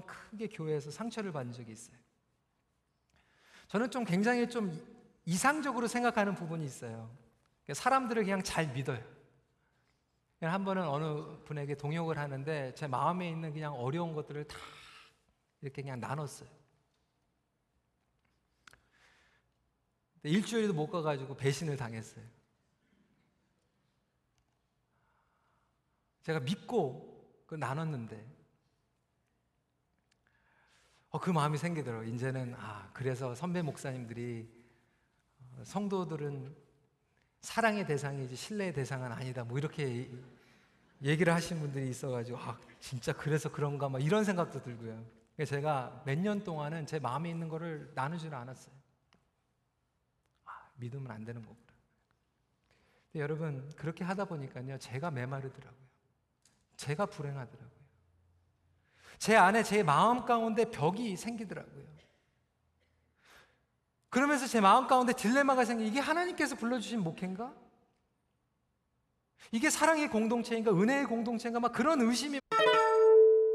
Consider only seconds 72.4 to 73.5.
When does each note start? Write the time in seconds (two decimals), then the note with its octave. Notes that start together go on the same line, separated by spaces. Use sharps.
72.52 A4
72.59 D#5
72.66 B4
72.73 A4